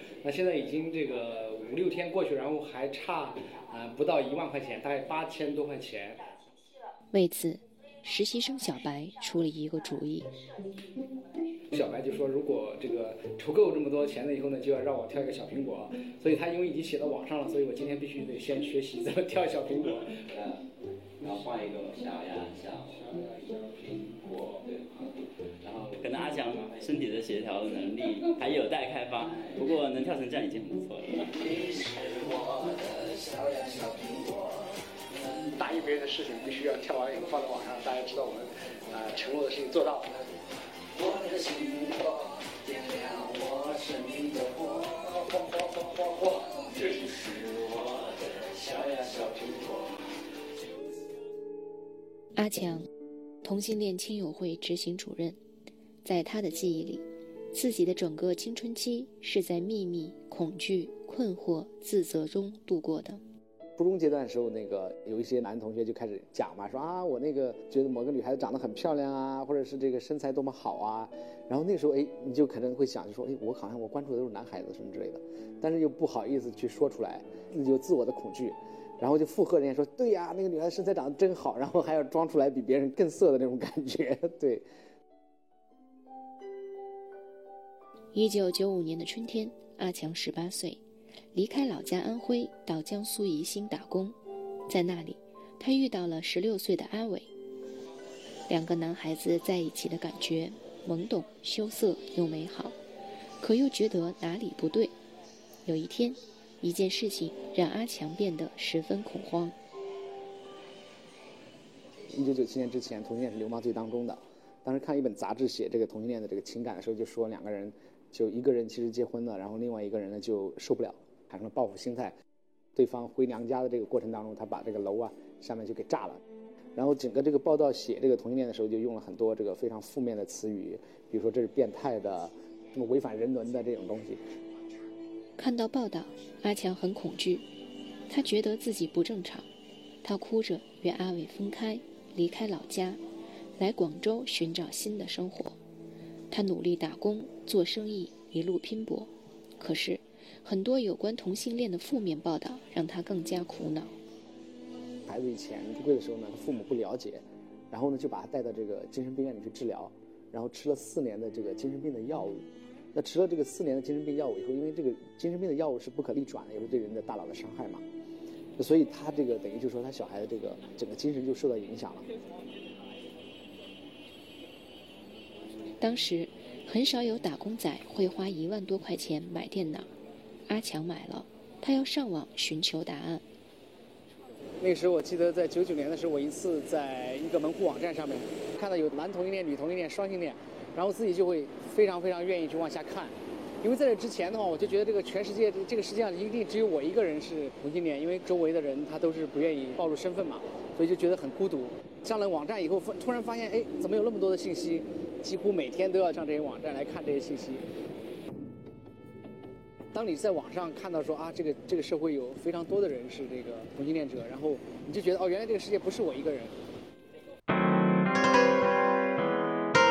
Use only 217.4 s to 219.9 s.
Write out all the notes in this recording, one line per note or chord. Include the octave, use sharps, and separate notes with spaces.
D#3 F#3 A3 C4 E4
G3 C4 F4
C#5
C5
B4 C#5
G3 C4 F4
E3 G#3 B3
E3 A#4 C5